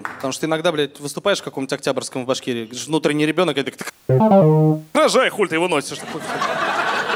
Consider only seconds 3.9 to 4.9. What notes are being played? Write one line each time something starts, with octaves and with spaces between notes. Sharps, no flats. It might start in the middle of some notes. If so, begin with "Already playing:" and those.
C3
A3
G3
D#3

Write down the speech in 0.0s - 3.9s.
Потому что иногда, блядь, выступаешь в каком-нибудь Октябрьском в Башкирии, внутренний ребенок, и ты так